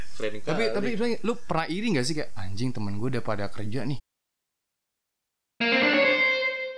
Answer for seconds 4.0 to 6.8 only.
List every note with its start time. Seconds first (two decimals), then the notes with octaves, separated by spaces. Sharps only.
5.61 A#3
5.72 C4
5.83 D4
5.94 C#5
6.05 C5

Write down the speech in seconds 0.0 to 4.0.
keren Tapi kali. tapi lu pernah iri nggak sih kayak anjing temen gue udah pada kerja nih.